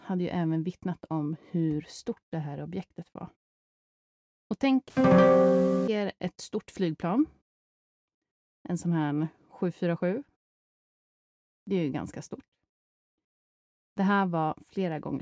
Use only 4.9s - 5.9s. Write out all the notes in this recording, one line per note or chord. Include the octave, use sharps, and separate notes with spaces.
C4
G3
F#3
G4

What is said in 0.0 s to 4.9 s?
hade ju även vittnat om hur stort det här objektet var. Och tänk